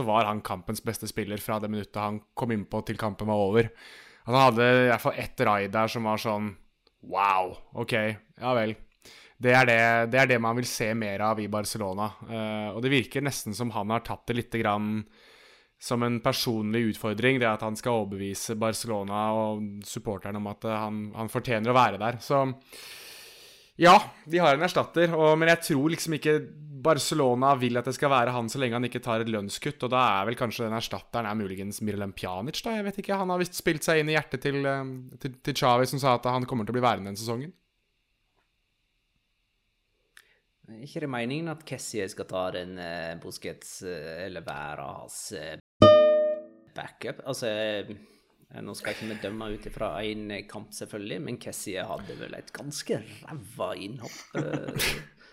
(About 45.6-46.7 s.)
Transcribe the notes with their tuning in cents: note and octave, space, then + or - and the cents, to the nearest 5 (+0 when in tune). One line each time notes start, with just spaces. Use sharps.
D#5 -40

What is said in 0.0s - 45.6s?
så var han kampens beste spiller fra det minuttet han kom innpå til kampen var over. Han hadde i hvert fall ett raid der som var sånn Wow, ok, ja vel. Det er det, det er det, man vil se mer av i Barcelona. Uh, og det virker nesten som han har tatt det litt grann som en personlig utfordring, det at han skal overbevise Barcelona og supporterne om at han, han fortjener å være der. Så ja, de har en erstatter, og, men jeg tror liksom ikke Barcelona vil at det skal være han så lenge han ikke tar et lønnskutt. Og da er vel kanskje den erstatteren er muligens Miralem Pjanic, da. Jeg vet ikke. Han har visst spilt seg inn i hjertet til, eh, til, til Chavi, som sa at han kommer til å bli værende den sesongen. Ikke det meningen at Kessie skal ta den eh, Busquets, uh, eller være hans uh,